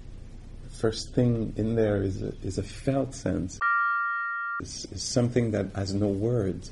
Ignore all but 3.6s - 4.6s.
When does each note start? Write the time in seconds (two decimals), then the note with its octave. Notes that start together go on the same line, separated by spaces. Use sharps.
3.61 D6 F6 A#6